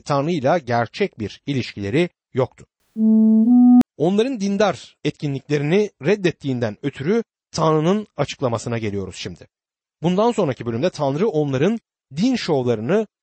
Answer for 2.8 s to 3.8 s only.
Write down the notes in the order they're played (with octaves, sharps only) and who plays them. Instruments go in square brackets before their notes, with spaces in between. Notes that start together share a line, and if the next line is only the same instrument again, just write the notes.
[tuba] A3
B3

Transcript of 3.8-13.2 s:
Onların dindar etkinliklerini reddettiğinden ötürü Tanrı'nın açıklamasına geliyoruz şimdi. Bundan sonraki bölümde Tanrı onların din şovlarını